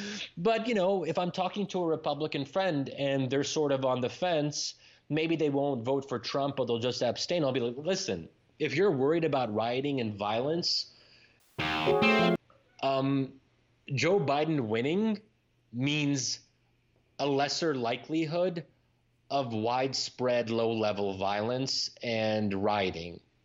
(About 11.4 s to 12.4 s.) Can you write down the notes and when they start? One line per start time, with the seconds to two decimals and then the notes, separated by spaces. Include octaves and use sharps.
11.59 D#2
11.87 F#4 G#4 C#5
12.02 A3 C4
12.19 F3 F5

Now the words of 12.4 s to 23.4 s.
um, Joe Biden winning means a lesser likelihood of widespread low level violence and rioting.